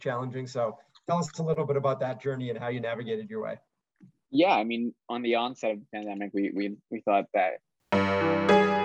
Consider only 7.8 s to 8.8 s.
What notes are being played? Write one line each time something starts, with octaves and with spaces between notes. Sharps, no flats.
G2
E3
G3 G#4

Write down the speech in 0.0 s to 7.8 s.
challenging. So tell us a little bit about that journey and how you navigated your way. Yeah, I mean, on the onset of the pandemic, we we we thought that